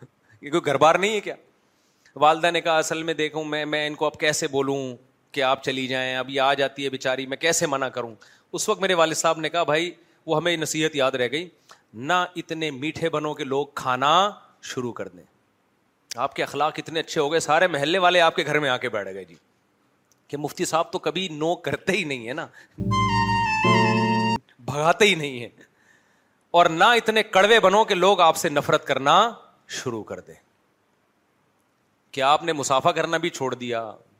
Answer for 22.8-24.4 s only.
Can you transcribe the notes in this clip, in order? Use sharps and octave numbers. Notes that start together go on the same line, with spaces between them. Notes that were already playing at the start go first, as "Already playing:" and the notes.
Already playing: A#1 A2 G3 D4
C6
A#5
A#5
A5
A#2 F#3 A3 C6
A#5
A5
A#5